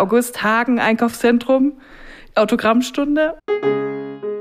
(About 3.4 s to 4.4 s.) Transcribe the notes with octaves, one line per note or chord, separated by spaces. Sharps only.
G#4
C#3 G#3 G#4
G#3